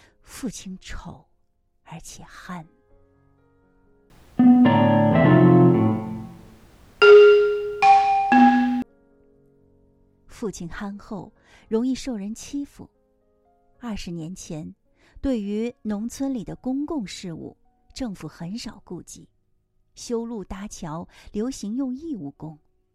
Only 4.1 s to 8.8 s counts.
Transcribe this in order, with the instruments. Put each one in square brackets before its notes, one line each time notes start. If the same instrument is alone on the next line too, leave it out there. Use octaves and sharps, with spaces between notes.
[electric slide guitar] B3
A2 D3 D4 C#5 D5 A#5
E2 D3 C4 E5
C3 F3 F#3 D#4 F4 A4
A2
[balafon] G#4
G5
B3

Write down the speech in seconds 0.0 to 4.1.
父亲丑，而且憨。